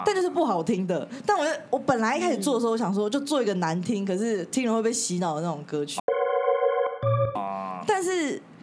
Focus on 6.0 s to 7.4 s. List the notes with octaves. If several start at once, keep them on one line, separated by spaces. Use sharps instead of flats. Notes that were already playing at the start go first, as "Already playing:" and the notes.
A#4 B4 C#5 F#5 C6
A#2 C#5 D6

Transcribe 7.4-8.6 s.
哦，但是